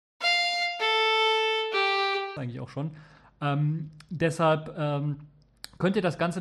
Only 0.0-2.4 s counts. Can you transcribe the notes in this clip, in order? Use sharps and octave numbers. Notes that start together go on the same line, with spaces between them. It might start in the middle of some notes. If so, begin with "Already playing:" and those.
F5
A4
G4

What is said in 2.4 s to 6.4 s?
eigentlich auch schon. Ähm, deshalb ähm, könnt ihr das Ganze